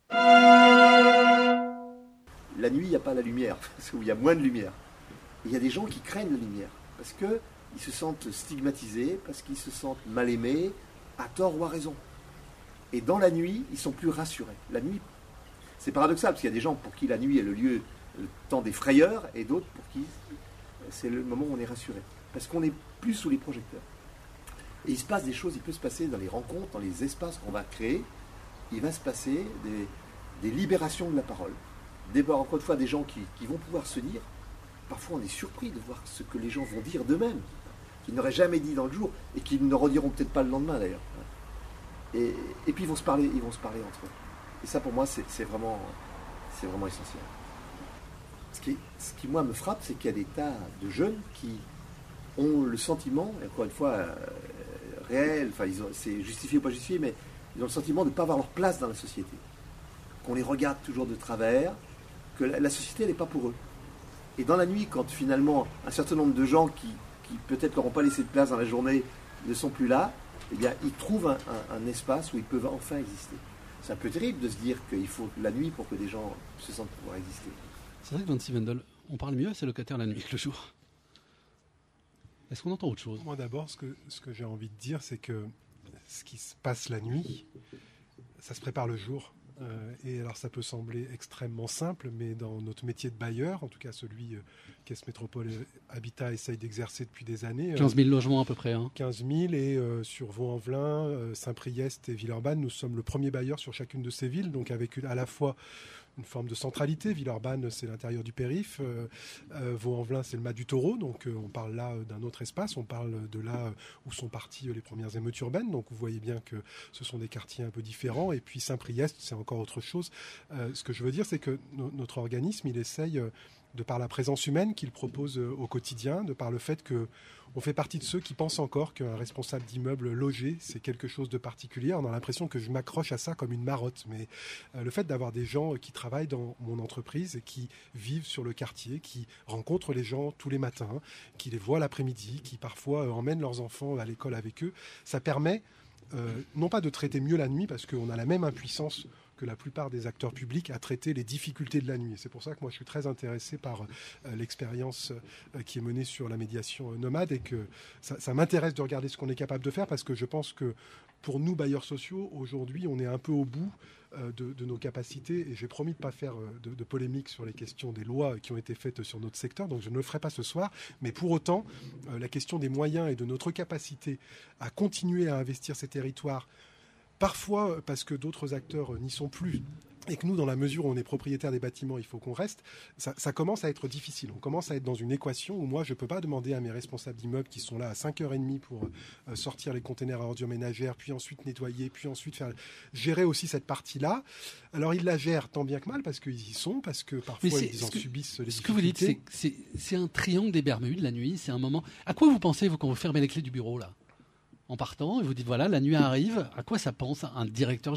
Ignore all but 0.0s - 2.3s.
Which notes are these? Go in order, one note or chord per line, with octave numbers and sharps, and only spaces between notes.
B3 B4 F5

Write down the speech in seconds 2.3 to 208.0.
la nuit, il n'y a pas la lumière, parce qu'il y a moins de lumière. Il y a des gens qui craignent la lumière, parce qu'ils se sentent stigmatisés, parce qu'ils se sentent mal aimés, à tort ou à raison. Et dans la nuit, ils sont plus rassurés. La nuit, c'est paradoxal, parce qu'il y a des gens pour qui la nuit est le lieu, le temps des frayeurs, et d'autres pour qui c'est le moment où on est rassuré. Parce qu'on n'est plus sous les projecteurs. Et il se passe des choses, il peut se passer dans les rencontres, dans les espaces qu'on va créer, il va se passer des, libérations de la parole. Des, encore une fois, des gens qui, vont pouvoir se dire, parfois on est surpris de voir ce que les gens vont dire d'eux-mêmes, qu'ils n'auraient jamais dit dans le jour, et qu'ils ne rediront peut-être pas le lendemain d'ailleurs. Et, puis ils vont se parler, ils vont se parler entre eux. Et ça pour moi c'est vraiment essentiel. Ce qui, moi me frappe, c'est qu'il y a des tas de jeunes qui ont le sentiment, et encore une fois euh, réel, enfin c'est justifié ou pas justifié, mais ils ont le sentiment de ne pas avoir leur place dans la société. Qu'on les regarde toujours de travers, que la, société n'est pas pour eux. Et dans la nuit, quand finalement un certain nombre de gens qui, qui peut-être n'auront pas laissé de place dans la journée ne sont plus là, eh bien ils trouvent un espace où ils peuvent enfin exister. C'est un peu terrible de se dire qu'il faut la nuit pour que des gens se sentent pouvoir exister. Cédric Van Stevendel, on parle mieux à ses locataires la nuit que le jour. Est-ce qu'on entend autre chose? Moi d'abord, ce que, ce que j'ai envie de dire, c'est que ce qui se passe la nuit, ça se prépare le jour. Euh, et alors ça peut sembler extrêmement simple, mais dans notre métier de bailleur, en tout cas celui euh, qu'Est Métropole Habitat essaye d'exercer depuis des années. euh, 15 000 logements à peu près. Hein. 15 000 et euh, sur Vaux-en-Velin, euh, Saint-Priest et Villeurbanne, nous sommes le premier bailleur sur chacune de ces villes, donc avec une- à la fois une forme de centralité. Villeurbanne, c'est l'intérieur du périph. Euh, euh, Vaux-en-Velin, c'est le mas du taureau. Donc, euh, on parle là d'un autre espace. On parle de là où sont parties les premières émeutes urbaines. Donc, vous voyez bien que ce sont des quartiers un peu différents. Et puis, Saint-Priest, c'est encore autre chose. Ce que je veux dire, c'est que no- notre organisme, il essaye de par la présence humaine qu'il propose euh, au quotidien, de par le fait que on fait partie de ceux qui pensent encore qu'un responsable d'immeuble logé, c'est quelque chose de particulier. On a l'impression que je m'accroche à ça comme une marotte, mais euh, le fait d'avoir des gens qui travaillent dans mon entreprise et qui vivent sur le quartier, qui rencontrent les gens tous les matins, qui les voient l'après-midi, qui parfois euh, emmènent leurs enfants à l'école avec eux, ça permet non pas de traiter mieux la nuit parce qu'on a la même impuissance que la plupart des acteurs publics à traiter les difficultés de la nuit. C'est pour ça que moi je suis très intéressé par euh, l'expérience euh, qui est menée sur la médiation euh, nomade et que ça, m'intéresse de regarder ce qu'on est capable de faire parce que je pense que pour nous, bailleurs sociaux, aujourd'hui, on est un peu au bout de, nos capacités et j'ai promis de ne pas faire de, polémique sur les questions des lois qui ont été faites sur notre secteur, donc je ne le ferai pas ce soir. Mais pour autant, la question des moyens et de notre capacité à continuer à investir ces territoires Parfois, parce que d'autres acteurs n'y sont plus, et que nous, dans la mesure où on est propriétaire des bâtiments, il faut qu'on reste, ça, commence à être difficile. On commence à être dans une équation où moi, je ne peux pas demander à mes responsables d'immeubles qui sont là à 5h30 pour euh, sortir les containers à ordures ménagères, puis ensuite nettoyer, puis ensuite faire gérer aussi cette partie-là. Alors, ils la gèrent tant bien que mal parce qu'ils y sont, parce que parfois, ils en subissent les Ce que vous dites, c'est un triangle des Bermudes, la nuit, c'est un moment... À quoi vous pensez, vous, quand vous fermez les clés du bureau, là? En partant et vous dites voilà, la nuit arrive, à quoi ça pense un directeur